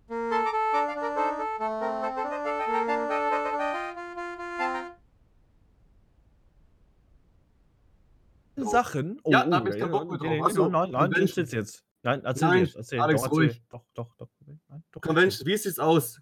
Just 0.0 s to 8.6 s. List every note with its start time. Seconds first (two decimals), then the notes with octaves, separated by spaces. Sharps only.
0.10 A#3
0.31 A4 A5 C6
0.45 A#5 D6
0.52 A4
0.73 D4 A#5 D6
0.88 D5 F5
0.95 D4
1.02 A#4 D5
1.16 D#4 A4 C5
1.39 A4
1.60 A3 A4
1.81 C4 A#4
2.02 A4 C5
2.17 A4 C5
2.24 D4
2.31 C5 D#5
2.45 A4 D5 F5
2.59 D#5 G5
2.67 A#3
2.73 G5 A#5
2.88 D4 F5 A5
3.09 A4 D#5 G5
3.31 D4 C5 D#5
3.45 C5 D#5
3.52 D4
3.59 D#5 G5
3.74 F4
3.96 F4
4.17 F4
4.38 F4
4.59 C4 F5 A5
4.74 G5 A#5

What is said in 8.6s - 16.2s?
sieben drauf. Sachen? Oh, Ja, oh, da hab ich keinen Bock mehr drauf. Ach so, Nein, nein, nein, Convention. jetzt. Nein, erzähl Nein, jetzt. Erzähl, Alex, doch, erzähl. ruhig. Doch, doch, doch. Nein, doch Convention, wie sieht's aus?